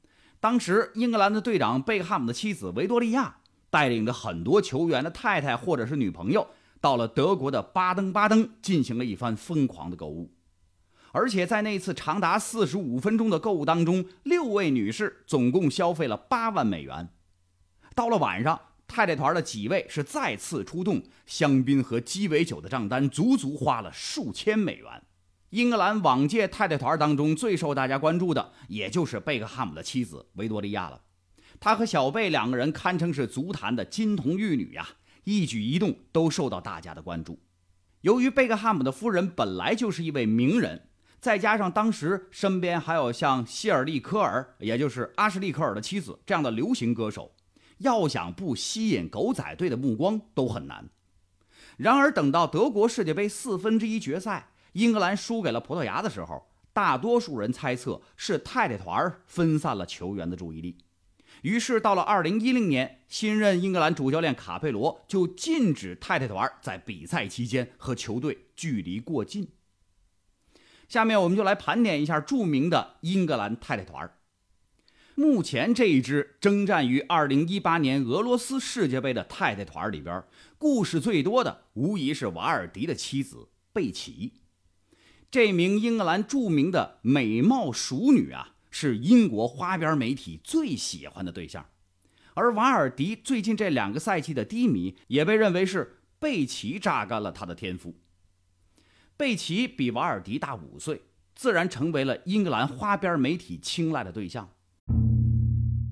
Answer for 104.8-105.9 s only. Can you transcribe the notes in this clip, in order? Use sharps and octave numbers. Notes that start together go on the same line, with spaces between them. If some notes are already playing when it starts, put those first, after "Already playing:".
A#1 E2 A#2 A3